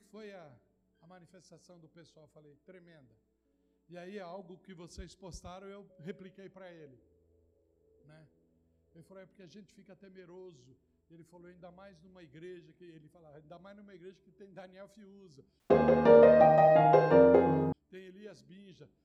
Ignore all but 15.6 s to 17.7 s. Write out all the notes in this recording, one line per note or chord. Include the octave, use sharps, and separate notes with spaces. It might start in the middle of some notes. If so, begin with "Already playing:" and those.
D#2 G#4 C5
G#4 C5
D#2 A#4 D5
C5 D#5
D#3 D#5 G5
D#5 G5
D#3 F5 G#5
G#4 C5
F2 A#4 D5
G#4 C5
D#3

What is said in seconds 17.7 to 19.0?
tem Elias Binja,